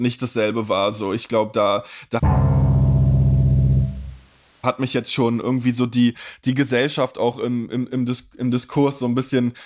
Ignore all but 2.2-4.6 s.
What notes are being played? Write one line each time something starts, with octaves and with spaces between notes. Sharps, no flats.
C2 F#2 D3